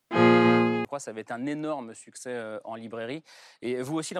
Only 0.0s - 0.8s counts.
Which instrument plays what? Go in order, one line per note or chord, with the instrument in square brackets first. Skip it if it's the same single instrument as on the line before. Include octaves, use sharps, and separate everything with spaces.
[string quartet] A#2 F3 G#4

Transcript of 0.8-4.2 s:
crois ça avait été un énorme succès en librairie. Et vous aussi, dans